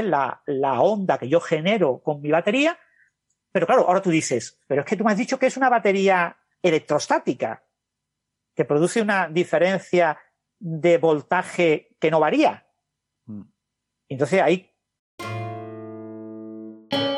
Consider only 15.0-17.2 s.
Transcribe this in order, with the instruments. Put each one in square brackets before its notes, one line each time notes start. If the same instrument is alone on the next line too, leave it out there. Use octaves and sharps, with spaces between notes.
[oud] A2 F4
[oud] A#2 D3 B3 [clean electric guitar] C#4